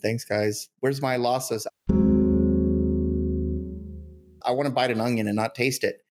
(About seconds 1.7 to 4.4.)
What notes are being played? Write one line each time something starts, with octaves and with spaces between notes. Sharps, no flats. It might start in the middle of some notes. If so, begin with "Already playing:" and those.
D#2 F#3 G#3 C4